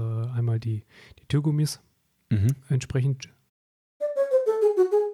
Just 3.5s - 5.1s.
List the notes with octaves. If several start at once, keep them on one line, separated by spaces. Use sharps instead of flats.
D5
C#5
C5
A4
G#4
F#4
G#4